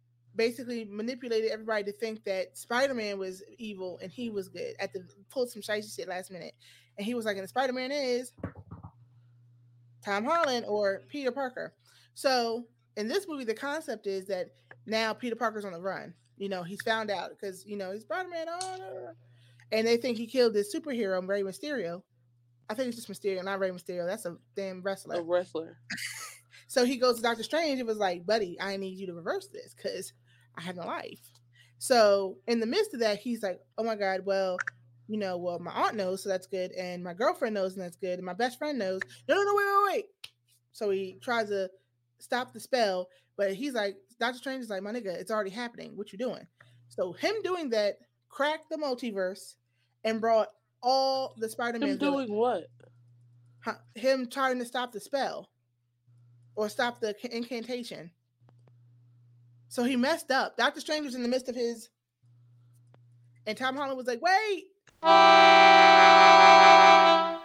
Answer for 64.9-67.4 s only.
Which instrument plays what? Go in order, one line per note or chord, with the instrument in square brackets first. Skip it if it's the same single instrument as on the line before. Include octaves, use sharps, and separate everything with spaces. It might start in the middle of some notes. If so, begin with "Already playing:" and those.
[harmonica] F#3 E4 G4